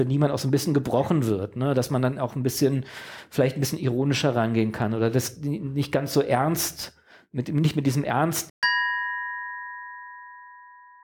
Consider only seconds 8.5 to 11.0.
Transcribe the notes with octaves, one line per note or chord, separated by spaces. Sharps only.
B5 G#6 A#6